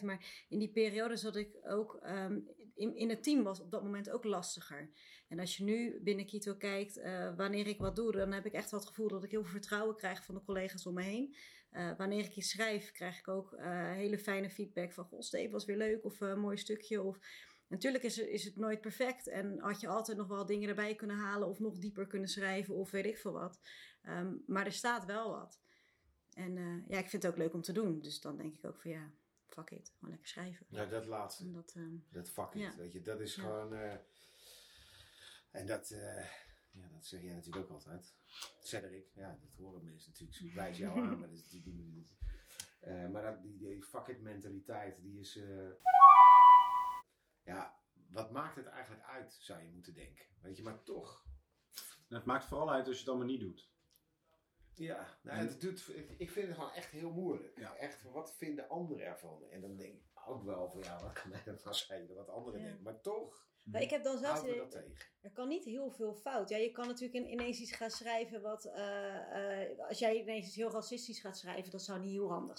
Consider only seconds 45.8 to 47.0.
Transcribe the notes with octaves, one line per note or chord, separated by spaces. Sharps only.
F#5
G5
C#6
D6
B5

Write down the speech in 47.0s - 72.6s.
ja, wat maakt het eigenlijk uit, zou je moeten denken. Weet je, maar toch... En het maakt vooral uit als je het allemaal niet doet. Ja, nou, En- het doet, ik- vind het gewoon echt heel moeilijk. Ja. Echt, wat vinden anderen ervan? En dan denk ik ook wel van, ja, wat kan mij dat nou schelen wat anderen Ja. denken. Maar toch maar ik heb dan zelfs houden we de- dat tegen. Er kan niet heel veel fout. Ja, je kan natuurlijk in- ineens iets gaan schrijven wat. eh, eh, als jij ineens iets heel racistisch gaat schrijven, dat zou niet heel handig